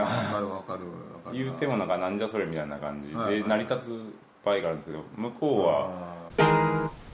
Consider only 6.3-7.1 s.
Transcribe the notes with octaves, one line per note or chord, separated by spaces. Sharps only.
D#3 E3 G#3 G#4 A#4